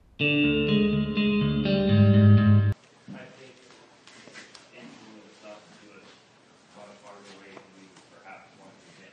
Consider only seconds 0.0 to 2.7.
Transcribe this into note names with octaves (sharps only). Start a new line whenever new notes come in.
D3
D2
G#3
D2
G#3
D2
G3
G#2
G#2
G#2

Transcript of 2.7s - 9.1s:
I think influence us to do it far, far the way we perhaps want to get.